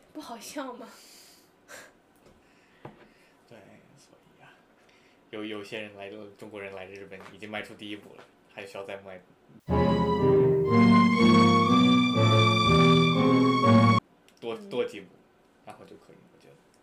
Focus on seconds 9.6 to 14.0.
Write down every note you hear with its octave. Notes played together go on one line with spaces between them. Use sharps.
E2 C3 F3 G#3 C#4 B5
F2 C3 D#3 G3
A2 F#3 A#3 C6
G#2 F3 A#3 C#6
B2 F#3 B3 D6
A2 F3 A3 C#4 D6
E2 B2 G3
B2 G#3 C4 C#6
A2 F#3 A#3 C#4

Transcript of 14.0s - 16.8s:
多多几步，然后就可以，我觉得。